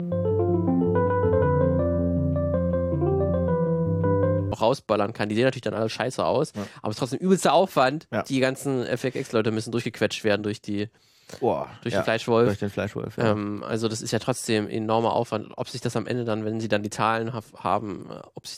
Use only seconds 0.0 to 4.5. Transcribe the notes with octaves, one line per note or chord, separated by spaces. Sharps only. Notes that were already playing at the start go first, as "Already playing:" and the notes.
Already playing: F3
G2 C5
A4
G2
F4
F3
E4
F3 C4
G2 A4
B4
G2
B4
F2 A4
C5
D3 B4
F2 C5
F3 D5
F2
D3
F2 D5
F3 C5
F2 C5
D3 E4
F4
F2 G4
D5
F3 C5
E3 B4
E3
G2
G2 B4
E3 C5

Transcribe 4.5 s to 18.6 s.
noch rausballern kann. Die sehen natürlich dann alle scheiße aus, ja. aber es ist trotzdem übelster Aufwand. Ja. Die ganzen FX-Leute müssen durchgequetscht werden durch die Boah, durch den Fleischwolf. Durch den Fleischwolf, ja. Ähm, also das ist ja trotzdem enormer Aufwand. Ob sich das am Ende dann, wenn sie dann die Zahlen ha haben, ob sich